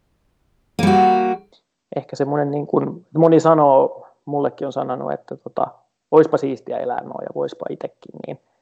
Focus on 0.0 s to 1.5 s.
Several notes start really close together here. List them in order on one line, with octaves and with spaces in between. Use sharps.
A#3 G3 F#4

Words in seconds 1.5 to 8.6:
ehkä semmoinen, niin kuin, moni sanoo, mullekin on sanonut, että tota, oispa siistiä elää noin ja voispa itsekin, niin